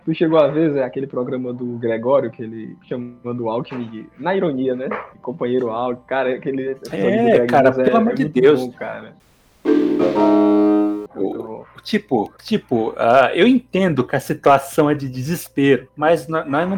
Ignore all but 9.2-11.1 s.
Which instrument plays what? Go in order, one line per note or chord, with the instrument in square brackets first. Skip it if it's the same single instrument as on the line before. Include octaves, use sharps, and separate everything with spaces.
[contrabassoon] B1 [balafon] D4 E4 A4
[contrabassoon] C#2 [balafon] F4 A4 C5
[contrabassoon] G#2 [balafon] E5 A#5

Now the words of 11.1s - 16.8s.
O- Muito bom. Tipo, tipo, ah, eu entendo que a situação é de desespero, mas nó- nós não